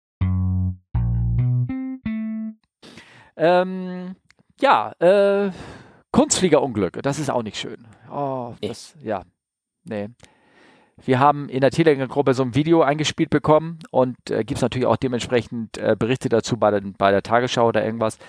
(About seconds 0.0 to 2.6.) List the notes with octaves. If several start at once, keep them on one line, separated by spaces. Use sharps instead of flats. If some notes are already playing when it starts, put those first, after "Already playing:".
F#2
A#1
B2
C4
A3